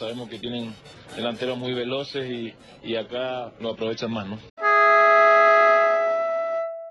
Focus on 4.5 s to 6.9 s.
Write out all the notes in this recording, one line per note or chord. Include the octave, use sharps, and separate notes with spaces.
G#4 E5